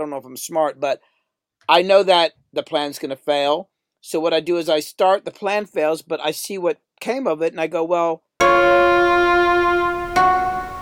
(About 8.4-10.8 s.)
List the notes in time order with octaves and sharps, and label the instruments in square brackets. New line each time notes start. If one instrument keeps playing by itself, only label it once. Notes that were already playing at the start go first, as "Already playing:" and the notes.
[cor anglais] F4 [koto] C#5
[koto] F#4